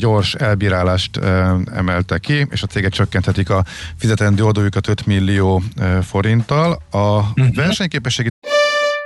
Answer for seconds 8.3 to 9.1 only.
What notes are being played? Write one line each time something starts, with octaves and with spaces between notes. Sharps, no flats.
D5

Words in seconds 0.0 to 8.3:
gyors elbírálást emelte ki, és a cégek csökkenthetik a fizetendő adójukat 5 millió forinttal. A versenyképességi